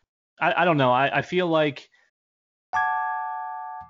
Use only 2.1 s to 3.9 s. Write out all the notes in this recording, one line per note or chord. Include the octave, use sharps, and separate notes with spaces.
F#5 A5 D6 G#6